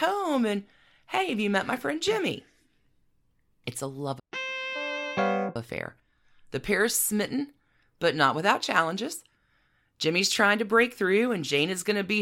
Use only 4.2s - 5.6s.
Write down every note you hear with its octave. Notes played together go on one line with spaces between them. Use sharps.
C5
D4
G3 B3 C#5 F5